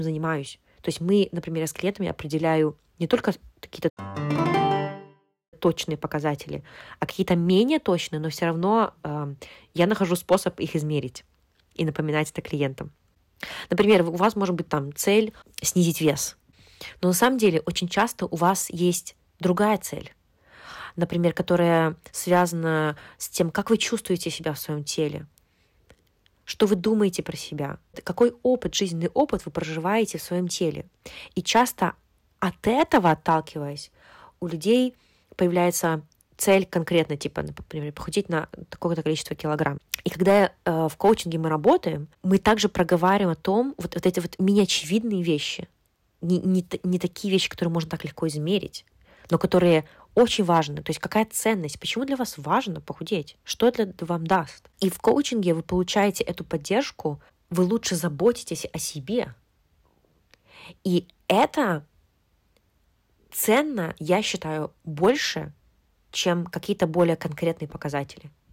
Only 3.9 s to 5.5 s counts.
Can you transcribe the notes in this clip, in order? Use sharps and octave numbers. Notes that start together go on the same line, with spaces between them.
G2
D3
D4
E2 E4
F4
D3 G4
G3